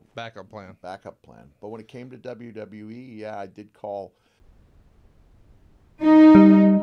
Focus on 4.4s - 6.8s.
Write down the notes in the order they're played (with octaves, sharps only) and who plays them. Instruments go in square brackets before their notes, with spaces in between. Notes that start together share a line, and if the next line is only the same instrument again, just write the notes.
[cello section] D#4
[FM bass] G3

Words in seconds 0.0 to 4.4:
Backup plan. backup plan. But when it came to WWE, yeah, I did call.